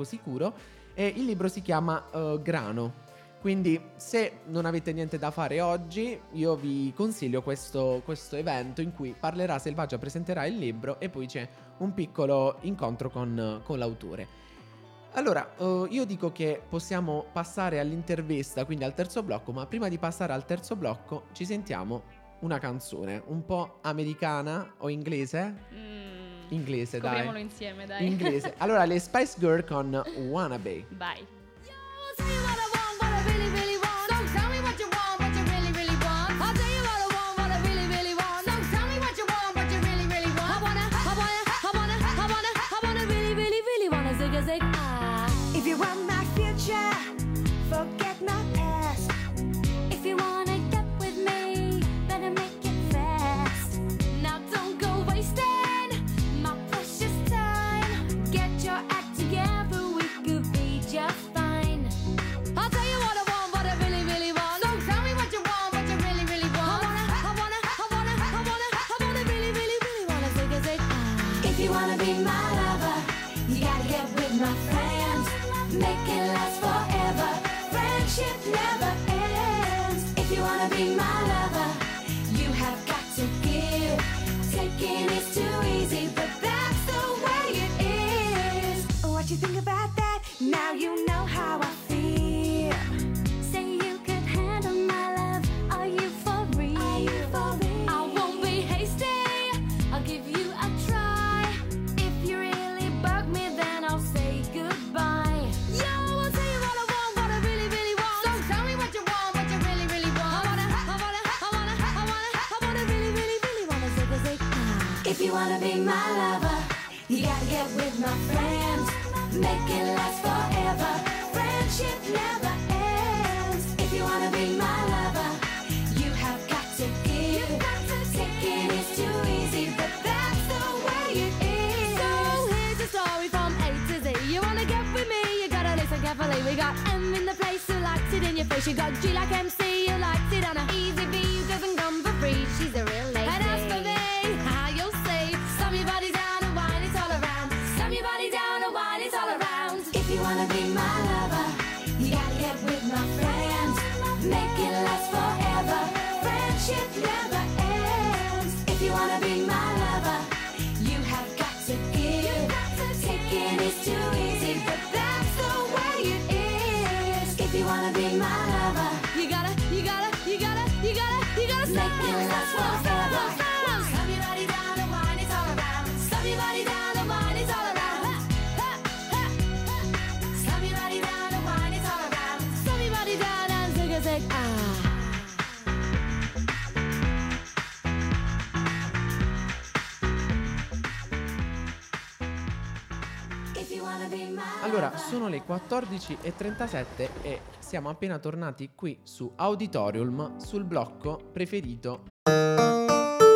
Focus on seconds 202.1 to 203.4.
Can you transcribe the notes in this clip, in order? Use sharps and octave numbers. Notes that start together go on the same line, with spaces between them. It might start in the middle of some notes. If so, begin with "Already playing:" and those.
D#3
A#3
D4
A4